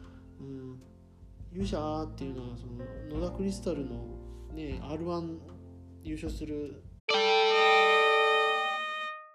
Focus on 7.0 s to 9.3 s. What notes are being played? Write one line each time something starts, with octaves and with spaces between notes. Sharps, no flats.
A4 D5 G5
D#5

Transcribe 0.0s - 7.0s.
うん、勇者っていうのはその野田クリスタルの ね r 1 優勝する